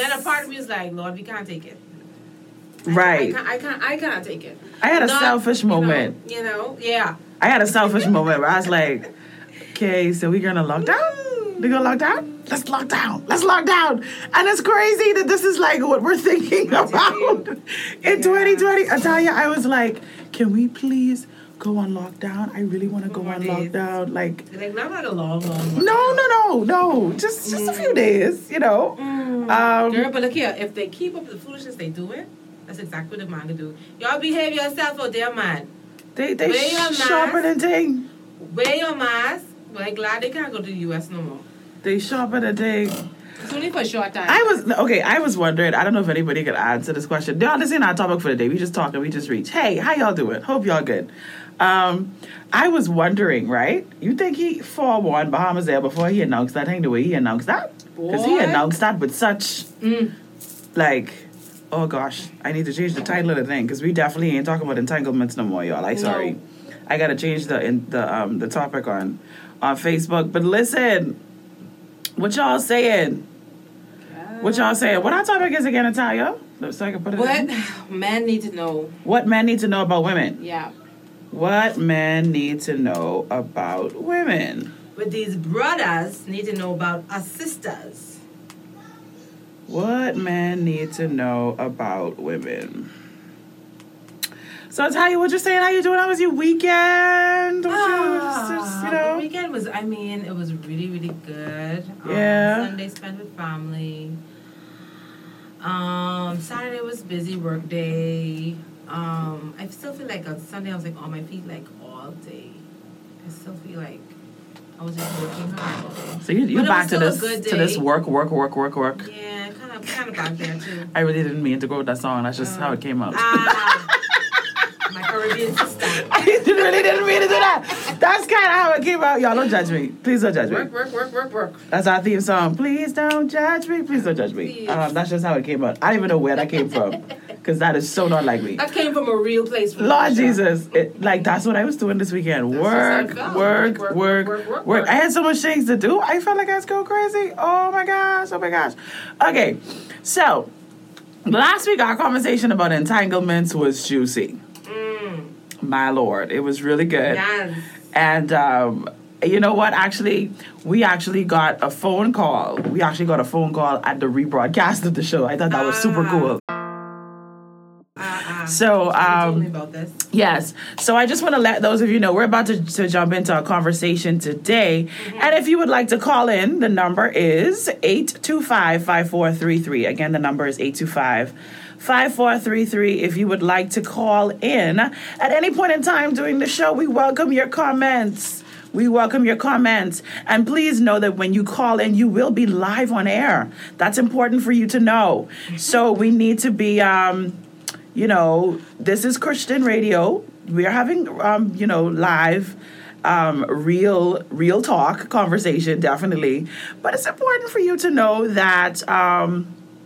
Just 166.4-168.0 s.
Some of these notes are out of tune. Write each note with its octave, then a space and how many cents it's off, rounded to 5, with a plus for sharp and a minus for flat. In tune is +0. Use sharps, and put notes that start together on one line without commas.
F3 -20 A#3 -15 E5 -15